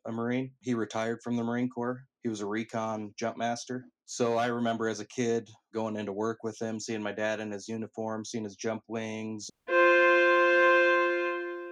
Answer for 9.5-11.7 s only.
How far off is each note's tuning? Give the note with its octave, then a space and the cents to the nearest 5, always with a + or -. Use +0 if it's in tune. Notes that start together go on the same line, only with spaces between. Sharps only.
F4 +0 C5 +0